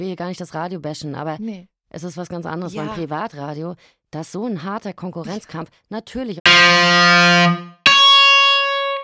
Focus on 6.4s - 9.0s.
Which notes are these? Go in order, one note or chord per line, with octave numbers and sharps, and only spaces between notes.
F3
C#5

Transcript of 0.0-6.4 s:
will hier gar nicht das Radio bashen, aber Nee. es ist was ganz anderes beim Privatradio. Das ist so ein harter Konkurrenzkampf, natürlich